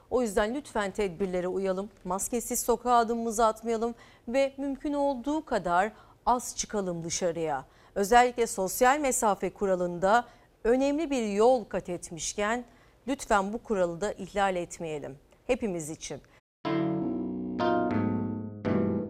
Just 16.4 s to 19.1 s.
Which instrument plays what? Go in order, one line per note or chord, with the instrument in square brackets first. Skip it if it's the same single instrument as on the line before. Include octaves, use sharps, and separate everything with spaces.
[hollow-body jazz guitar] F#2 F5 C6 [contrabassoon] D3 [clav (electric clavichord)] E4
[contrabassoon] B1
[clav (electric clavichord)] A#2 D#4 F4
[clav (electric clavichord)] G#2 [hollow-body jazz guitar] A3
[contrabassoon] G#1 [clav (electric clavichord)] G2 B2 E3 [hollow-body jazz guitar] A3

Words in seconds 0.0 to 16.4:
O yüzden lütfen tedbirlere uyalım. Maskesiz sokağa adımımızı atmayalım ve mümkün olduğu kadar az çıkalım dışarıya. Özellikle sosyal mesafe kuralında önemli bir yol kat etmişken lütfen bu kuralı da ihlal etmeyelim. Hepimiz için,